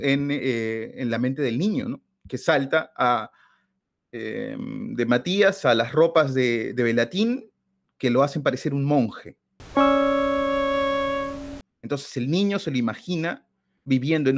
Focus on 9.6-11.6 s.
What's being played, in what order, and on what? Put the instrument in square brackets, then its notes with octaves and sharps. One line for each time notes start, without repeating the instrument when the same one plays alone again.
[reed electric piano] C#4 D5 E6 [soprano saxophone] C#5